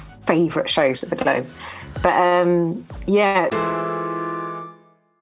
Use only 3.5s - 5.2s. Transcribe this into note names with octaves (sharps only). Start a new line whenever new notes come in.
E3 G#3 E4 F4 A4 C5 D6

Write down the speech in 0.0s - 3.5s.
favourite shows at the Globe. But um, yeah,